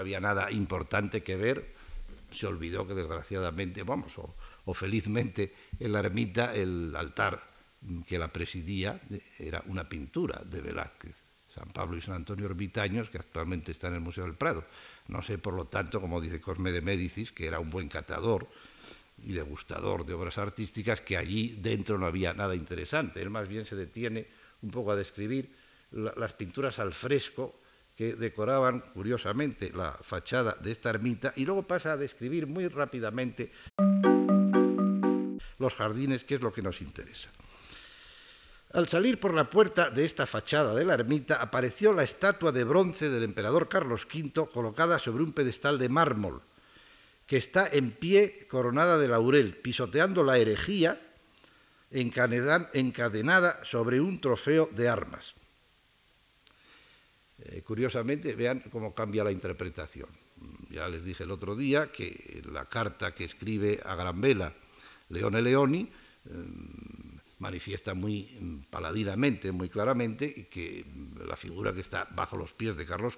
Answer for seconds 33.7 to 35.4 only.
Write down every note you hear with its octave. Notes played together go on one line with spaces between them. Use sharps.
G3
B3 D4 F#4 B4
G3
B3 D4 F#4 B4
G3
B3 D4 F#4 B4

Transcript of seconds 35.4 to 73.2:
los jardines, que es lo que nos interesa. Al salir por la puerta de esta fachada de la ermita apareció la estatua de bronce del emperador Carlos V colocada sobre un pedestal de mármol, que está en pie coronada de laurel, pisoteando la herejía encadenada sobre un trofeo de armas. Eh, curiosamente, vean cómo cambia la interpretación. Ya les dije el otro día que la carta que escribe a gran vela Leone Leoni eh, manifiesta muy paladinamente, muy claramente, que la figura que está bajo los pies de Carlos